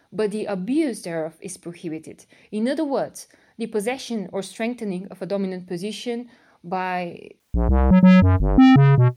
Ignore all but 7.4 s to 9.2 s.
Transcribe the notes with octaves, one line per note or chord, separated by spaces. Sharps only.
A#1
C2
F#3
F#3
F#2
G1
C4
C#3
B2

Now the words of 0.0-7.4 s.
but the abuse thereof is prohibited. In other words, the possession or strengthening of a dominant position by